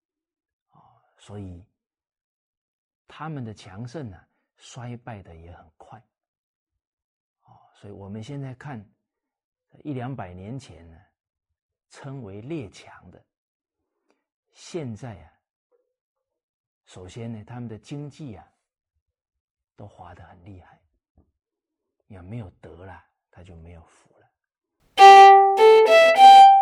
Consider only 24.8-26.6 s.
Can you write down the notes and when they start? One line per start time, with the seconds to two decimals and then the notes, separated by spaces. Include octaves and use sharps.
24.99 G4
25.58 A4
25.88 E5
26.17 G5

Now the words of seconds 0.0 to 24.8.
啊，所以他们的强盛呢，衰败的也很快啊，所以我们现在看。一两百年前呢，称为列强的，现在啊，首先呢，他们的经济啊，都滑得很厉害，也没有德了，他就没有福了。